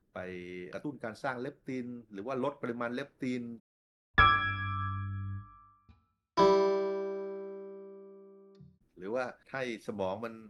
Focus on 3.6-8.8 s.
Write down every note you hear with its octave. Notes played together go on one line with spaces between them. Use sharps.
G#1 G2 D6 E6 G#6 D7
G3 E4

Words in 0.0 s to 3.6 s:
ไปกระตุ้นการสร้างเลปติน หรือว่าลดปริมาณเลปติน